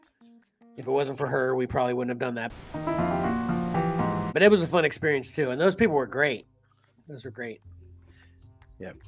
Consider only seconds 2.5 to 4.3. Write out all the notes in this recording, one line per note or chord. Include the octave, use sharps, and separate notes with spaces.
D#3 D#4
E4
F2 F4
G4
A#2 F#4
F3
E3 G4
G#2